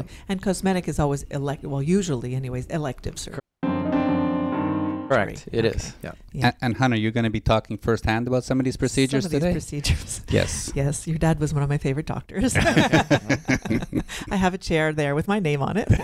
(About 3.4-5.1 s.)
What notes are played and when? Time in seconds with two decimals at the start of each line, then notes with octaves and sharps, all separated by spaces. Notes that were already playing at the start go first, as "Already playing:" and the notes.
3.63 F#2 D3 F3 C4
3.85 D#4
3.92 C4 D4
4.07 F#2 D3 F3
4.52 G2 D#3